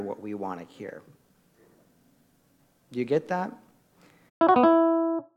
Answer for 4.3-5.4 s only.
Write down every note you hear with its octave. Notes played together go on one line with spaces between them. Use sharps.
E4
F#4
B3
E4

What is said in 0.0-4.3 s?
what we want to hear. Do you get that?